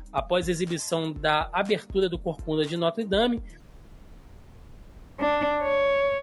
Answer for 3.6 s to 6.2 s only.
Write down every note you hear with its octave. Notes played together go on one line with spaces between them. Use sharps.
D4
C#5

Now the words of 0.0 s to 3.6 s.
após a exibição da abertura do Corcunda de Notre Dame,